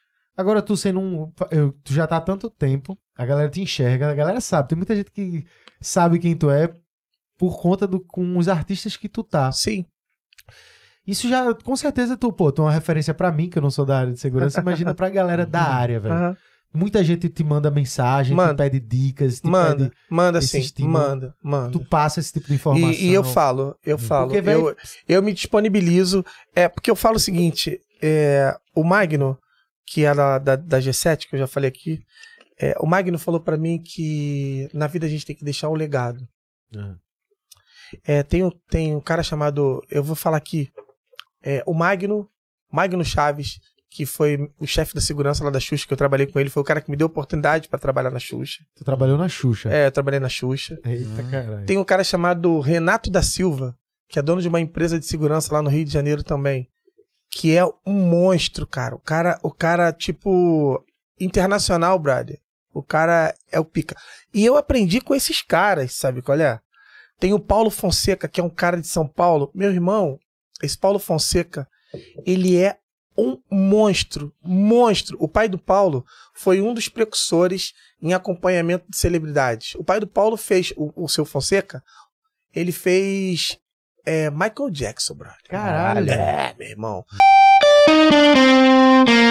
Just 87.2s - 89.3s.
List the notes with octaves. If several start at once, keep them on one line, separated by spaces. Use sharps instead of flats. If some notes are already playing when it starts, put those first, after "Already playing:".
Already playing: G5
D5
D#4
D4
C4
A#3